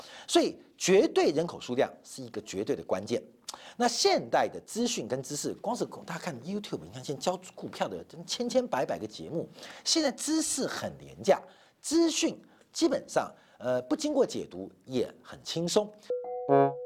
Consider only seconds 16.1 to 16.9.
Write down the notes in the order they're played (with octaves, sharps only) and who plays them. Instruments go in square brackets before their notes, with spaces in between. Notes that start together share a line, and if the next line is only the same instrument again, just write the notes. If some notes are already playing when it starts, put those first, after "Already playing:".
Already playing: [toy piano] B4
F#5
[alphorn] C#3 [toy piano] B4